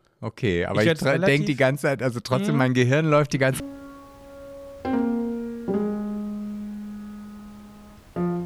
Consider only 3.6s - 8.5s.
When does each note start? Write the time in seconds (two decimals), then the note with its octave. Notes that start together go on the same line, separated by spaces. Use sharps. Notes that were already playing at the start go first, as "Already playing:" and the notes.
Already playing: C#4
4.85 C4
4.93 A#3
5.68 G3
5.74 G#3
8.16 F3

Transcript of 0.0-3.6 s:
Okay, aber Ich ich, denke die ganze Zeit, also trotzdem mein Gehirn läuft die ganze